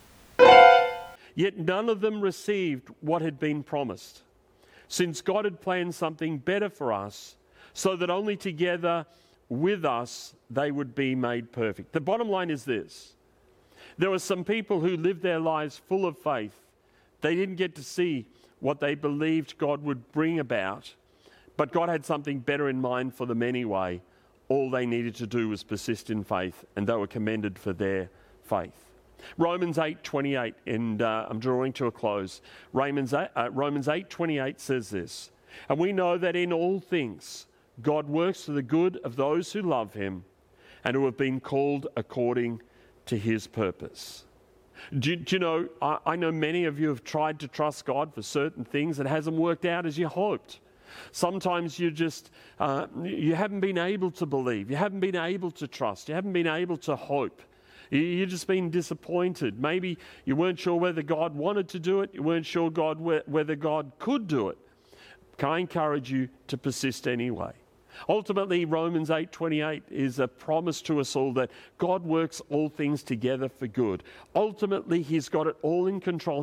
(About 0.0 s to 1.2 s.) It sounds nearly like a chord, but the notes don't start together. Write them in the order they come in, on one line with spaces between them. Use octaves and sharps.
B4 C5 A5 F#5 F5